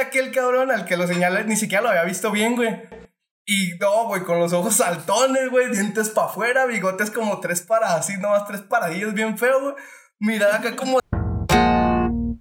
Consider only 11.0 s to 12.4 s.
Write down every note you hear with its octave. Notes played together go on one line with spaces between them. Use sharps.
A#1 E2 G#2
D#1 A#1 F3 G#3 A#3 F#4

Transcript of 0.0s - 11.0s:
a aquel cabrón al que lo señalé. Ni siquiera lo había visto bien, güey. Y no, güey, con los ojos saltones, güey, dientes para afuera, bigotes como tres para así, nomás tres paradillos, bien feo, güey. Mirada acá como